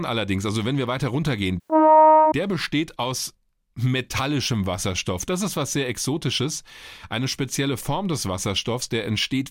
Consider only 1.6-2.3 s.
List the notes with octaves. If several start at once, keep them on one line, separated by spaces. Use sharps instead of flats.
D#4